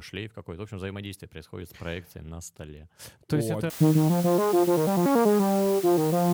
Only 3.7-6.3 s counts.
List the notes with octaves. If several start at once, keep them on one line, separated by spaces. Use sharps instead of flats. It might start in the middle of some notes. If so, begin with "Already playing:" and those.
D#3
D#3
F3
F3
G#3
F3
F3
D#3
G3
F3
C#4
A#3
G#3
G3
F3
D#3
F3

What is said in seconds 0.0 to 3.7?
шлейф какой-то, в общем, взаимодействие происходит с проекцией на столе. То есть О, это...